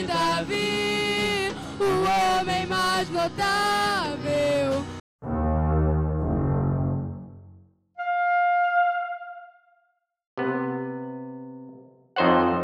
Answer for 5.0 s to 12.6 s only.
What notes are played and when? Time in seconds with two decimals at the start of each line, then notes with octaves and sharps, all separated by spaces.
5.24 D#2
6.20 F#1
7.98 F5
10.37 C3 B3
12.16 F2 D#4 C5 C#5 F#5